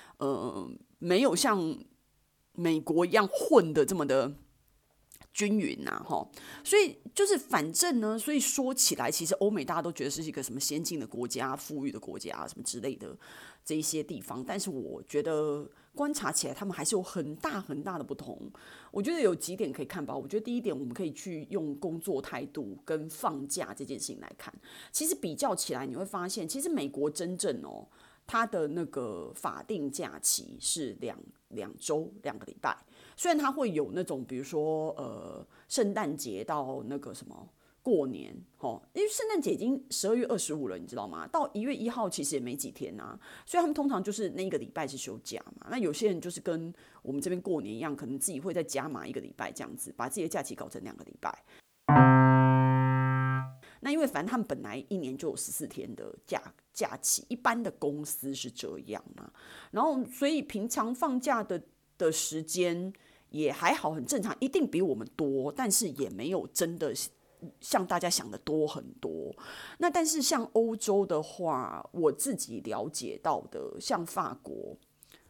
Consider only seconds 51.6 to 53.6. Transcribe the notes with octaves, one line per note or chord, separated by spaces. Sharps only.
D3
C3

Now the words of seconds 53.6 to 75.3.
那因为反正他们本来一年就有十四天的假假期，一般的公司是这样嘛。然后所以平常放假的的时间。也还好，很正常，一定比我们多，但是也没有真的像大家想的多很多。那但是像欧洲的话，我自己了解到的，像法国，